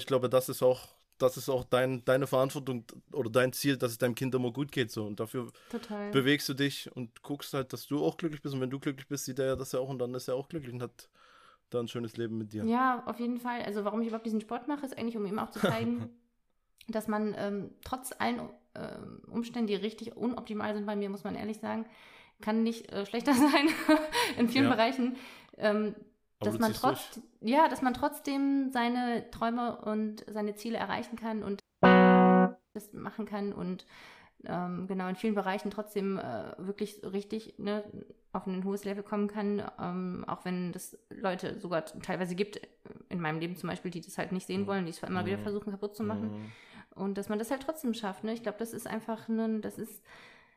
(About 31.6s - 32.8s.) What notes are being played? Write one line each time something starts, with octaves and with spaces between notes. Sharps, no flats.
F#3 B3